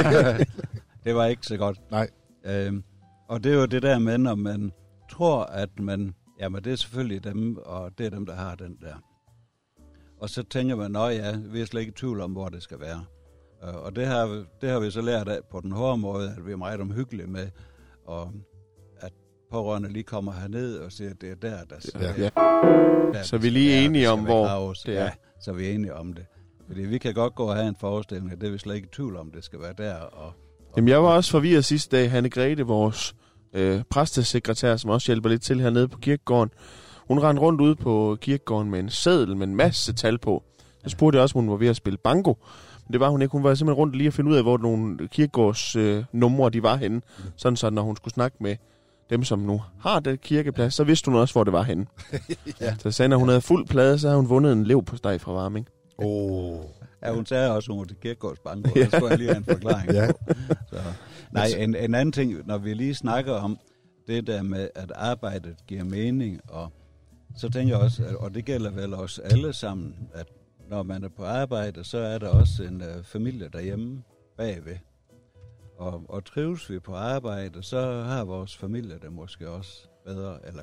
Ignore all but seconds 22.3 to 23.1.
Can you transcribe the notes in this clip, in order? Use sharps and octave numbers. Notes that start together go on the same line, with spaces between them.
E4 G#4 C#6
D#3 F3 B3 E4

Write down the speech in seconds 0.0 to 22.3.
det var ikke så godt. Nej. Øhm, og det er jo det der med, når man tror, at man... Jamen, det er selvfølgelig dem, og det er dem, der har den der. Og så tænker man, nå ja, vi er slet ikke i tvivl om, hvor det skal være. Øh, Og det har, vi- det har vi så lært af på den hårde måde, at vi er meget omhyggelige med, og at pårørende lige kommer herned og siger, at det er der, der, Ja, det er ja,